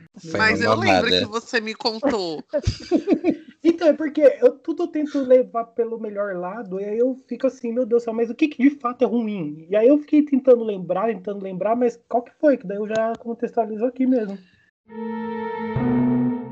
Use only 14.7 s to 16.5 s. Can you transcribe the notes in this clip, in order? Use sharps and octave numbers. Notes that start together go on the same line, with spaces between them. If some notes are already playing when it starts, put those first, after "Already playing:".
A3 A4 A#4
C3 B3